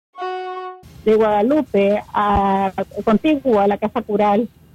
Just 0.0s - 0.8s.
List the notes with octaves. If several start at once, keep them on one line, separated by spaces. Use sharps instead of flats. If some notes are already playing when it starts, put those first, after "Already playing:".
F#4 C#6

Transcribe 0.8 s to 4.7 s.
de Guadalupe, a, contigua a la Casa Cural.